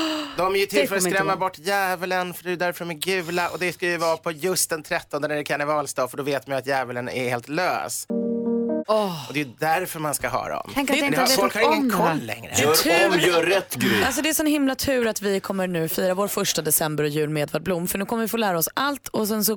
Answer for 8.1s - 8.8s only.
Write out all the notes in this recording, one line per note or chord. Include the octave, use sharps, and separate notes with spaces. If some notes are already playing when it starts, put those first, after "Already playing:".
Already playing: G3 A#3 D#4
A#3
A#3
D#4